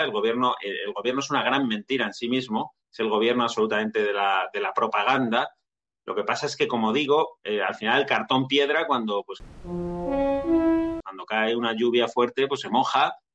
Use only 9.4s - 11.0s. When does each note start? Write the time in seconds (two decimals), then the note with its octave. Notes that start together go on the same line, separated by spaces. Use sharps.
9.64 F3
10.06 C#4
10.45 E4